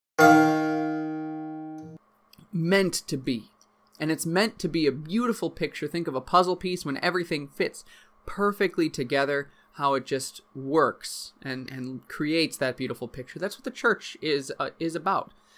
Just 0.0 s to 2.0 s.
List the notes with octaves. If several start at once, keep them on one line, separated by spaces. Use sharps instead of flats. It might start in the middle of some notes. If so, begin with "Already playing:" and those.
D#3 F5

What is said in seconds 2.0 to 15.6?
meant to be, and it's meant to be a beautiful picture. Think of a puzzle piece when everything fits perfectly together how it just works and and creates that beautiful picture. That's what the church is uh, is about.